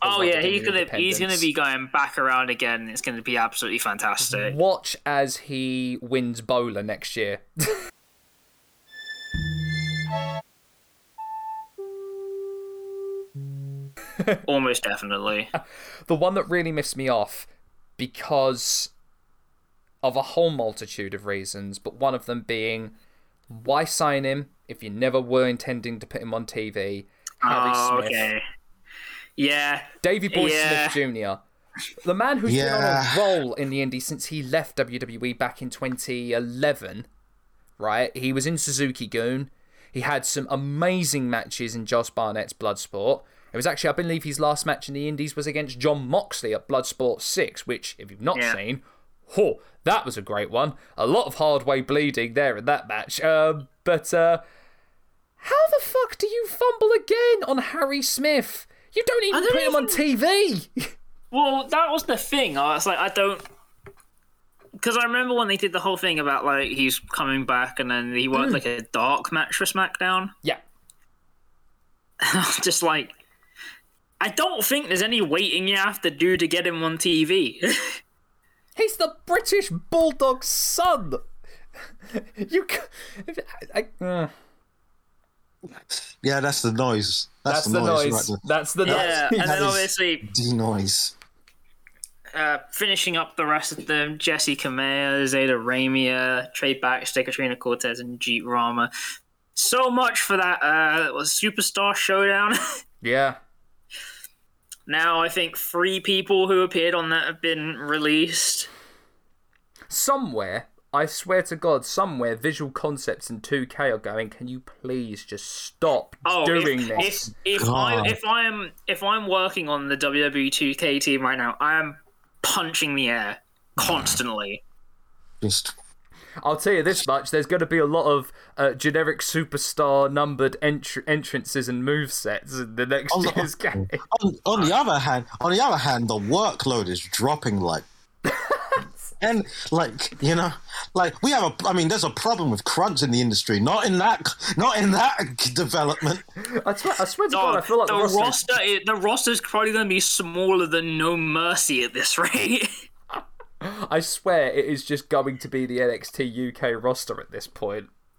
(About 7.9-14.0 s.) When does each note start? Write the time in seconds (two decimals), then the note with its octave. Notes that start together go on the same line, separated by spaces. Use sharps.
8.94 A6
9.34 E2 D#3
9.67 A6 C7
10.09 C#5 E5 A5
11.18 A5
11.78 G4
13.35 C#3